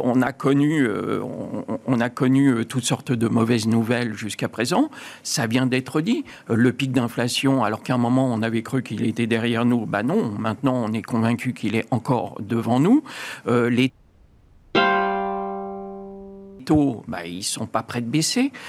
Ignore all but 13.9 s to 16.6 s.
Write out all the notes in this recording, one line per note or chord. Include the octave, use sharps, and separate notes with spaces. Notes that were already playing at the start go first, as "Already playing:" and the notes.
G3 C5 F5 B5